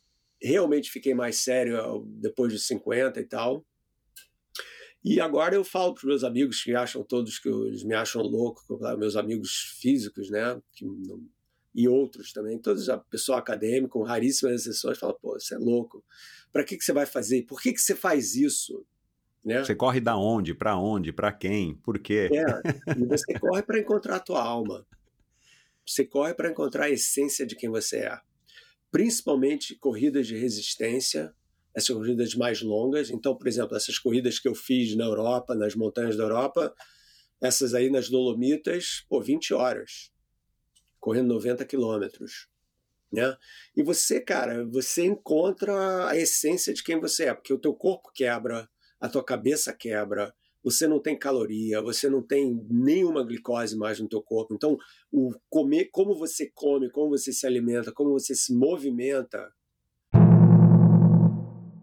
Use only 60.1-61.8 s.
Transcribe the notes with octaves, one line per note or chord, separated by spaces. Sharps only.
A#2 E3 F3 G#3